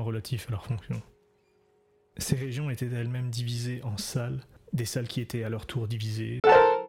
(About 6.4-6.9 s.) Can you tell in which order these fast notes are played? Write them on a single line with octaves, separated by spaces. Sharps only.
A4 F#5 A5 C5 A#4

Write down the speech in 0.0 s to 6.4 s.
relatifs à leur fonction. Ces régions étaient elles-mêmes divisées en salles, des salles qui étaient à leur tour divisées